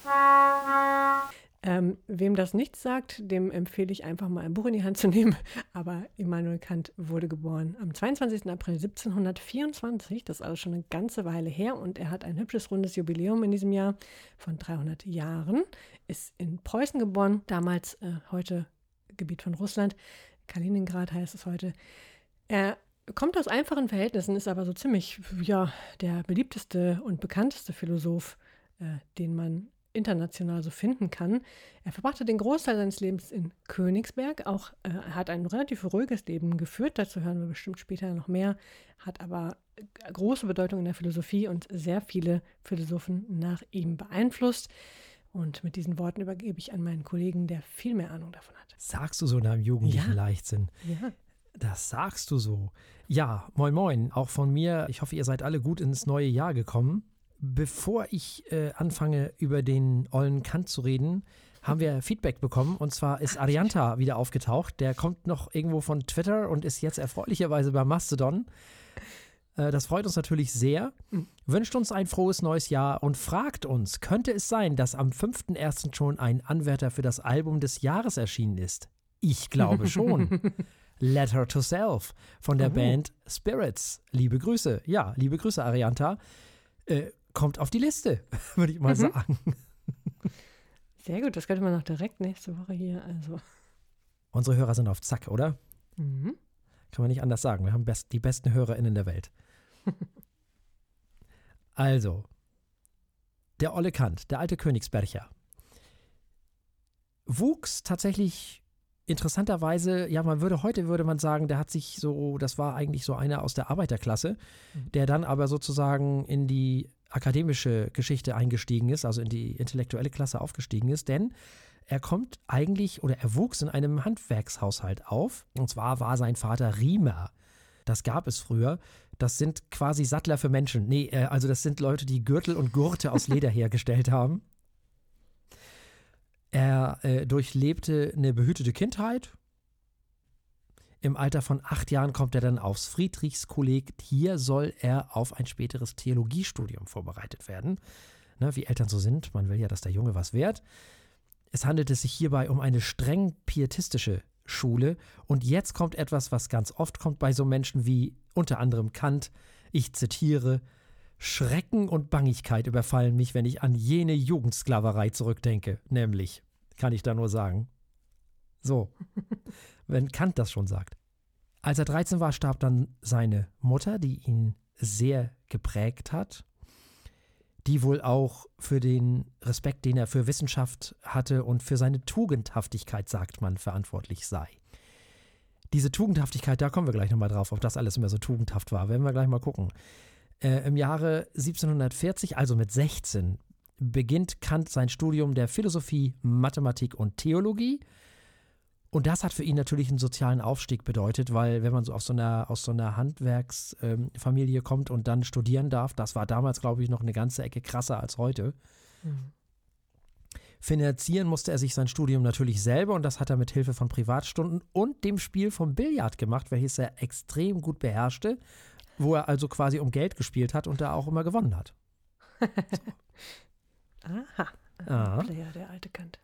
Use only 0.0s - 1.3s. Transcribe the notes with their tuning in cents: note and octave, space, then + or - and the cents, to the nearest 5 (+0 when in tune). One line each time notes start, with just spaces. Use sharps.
C#4 +5
C#4 -10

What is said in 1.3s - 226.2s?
Ähm, wem das nichts sagt, dem empfehle ich einfach mal ein Buch in die Hand zu nehmen. Aber Immanuel Kant wurde geboren am 22. April 1724. Das ist also schon eine ganze Weile her. Und er hat ein hübsches rundes Jubiläum in diesem Jahr von 300 Jahren. Ist in Preußen geboren, damals äh, heute Gebiet von Russland. Kaliningrad heißt es heute. Er kommt aus einfachen Verhältnissen, ist aber so ziemlich ja, der beliebteste und bekannteste Philosoph, äh, den man international so finden kann. Er verbrachte den Großteil seines Lebens in Königsberg. Auch äh, er hat ein relativ ruhiges Leben geführt. Dazu hören wir bestimmt später noch mehr. Hat aber große Bedeutung in der Philosophie und sehr viele Philosophen nach ihm beeinflusst. Und mit diesen Worten übergebe ich an meinen Kollegen, der viel mehr Ahnung davon hat. Sagst du so in deinem jugendlichen Ja. Leichtsinn? Ja. Das sagst du so. Ja, moin moin, auch von mir. Ich hoffe, ihr seid alle gut ins neue Jahr gekommen. Bevor ich äh, anfange, über den ollen Kant zu reden, haben wir Feedback bekommen. Und zwar ist Arianta wieder aufgetaucht. Der kommt noch irgendwo von Twitter und ist jetzt erfreulicherweise bei Mastodon. Äh, das freut uns natürlich sehr. Wünscht uns ein frohes neues Jahr und fragt uns, könnte es sein, dass am 5.1. schon ein Anwärter für das Album des Jahres erschienen ist? Ich glaube schon. Letter to Self von der Oh. Band Spirits. Liebe Grüße. Ja, liebe Grüße, Arianta. Äh, kommt auf die Liste, würde ich mal sagen. Sehr gut, das könnte man noch direkt nächste Woche hier. Also. Unsere Hörer sind auf Zack, oder? Mhm. Kann man nicht anders sagen. Wir haben best, die besten HörerInnen der Welt. also, der Olle Kant, der alte Königsbercher, wuchs tatsächlich interessanterweise, ja, man würde heute würde man sagen, der hat sich so, das war eigentlich so einer aus der Arbeiterklasse, der dann aber sozusagen in die akademische Geschichte eingestiegen ist, also in die intellektuelle Klasse aufgestiegen ist, denn er kommt eigentlich oder er wuchs in einem Handwerkshaushalt auf. Und zwar war sein Vater Riemer. Das gab es früher. Das sind quasi Sattler für Menschen. Nee, äh, also das sind Leute, die Gürtel und Gurte aus Leder hergestellt haben. Er äh, durchlebte eine behütete Kindheit. Im Alter von acht Jahren kommt er dann aufs Friedrichskolleg. Hier soll er auf ein späteres Theologiestudium vorbereitet werden. Ne, wie Eltern so sind, man will ja, dass der Junge was wert. Es handelte sich hierbei um eine streng pietistische Schule. Und jetzt kommt etwas, was ganz oft kommt bei so Menschen wie unter anderem Kant. Ich zitiere: Schrecken und Bangigkeit überfallen mich, wenn ich an jene Jugendsklaverei zurückdenke. Nämlich, kann ich da nur sagen. So, wenn Kant das schon sagt. Als er 13 war, starb dann seine Mutter, die ihn sehr geprägt hat die wohl auch für den Respekt, den er für Wissenschaft hatte und für seine Tugendhaftigkeit, sagt man, verantwortlich sei. Diese Tugendhaftigkeit, da kommen wir gleich nochmal drauf, ob das alles immer so tugendhaft war, werden wir gleich mal gucken. Äh, Im Jahre 1740, also mit 16, beginnt Kant sein Studium der Philosophie, Mathematik und Theologie. Und das hat für ihn natürlich einen sozialen Aufstieg bedeutet, weil wenn man so aus so einer, aus so einer Handwerksfamilie kommt und dann studieren darf, das war damals, glaube ich, noch eine ganze Ecke krasser als heute. Finanzieren musste er sich sein Studium natürlich selber und das hat er mit Hilfe von Privatstunden und dem Spiel vom Billard gemacht, welches er extrem gut beherrschte, wo er also quasi um Geld gespielt hat und da auch immer gewonnen hat. Aha. Aha. Player, der alte Kant.